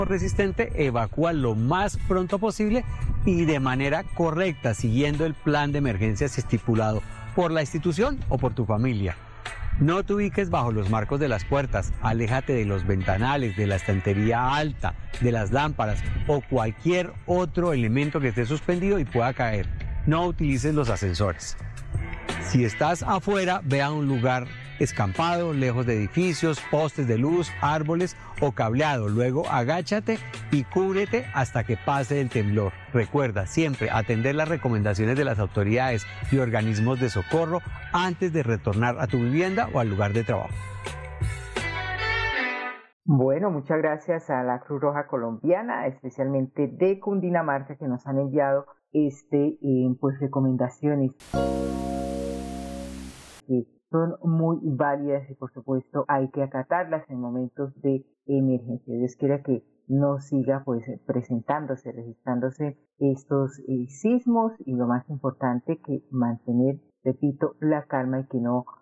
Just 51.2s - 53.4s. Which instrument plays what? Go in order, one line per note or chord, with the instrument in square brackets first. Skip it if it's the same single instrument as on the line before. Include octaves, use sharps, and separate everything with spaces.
[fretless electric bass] C2 [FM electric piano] A#4 C#5 F5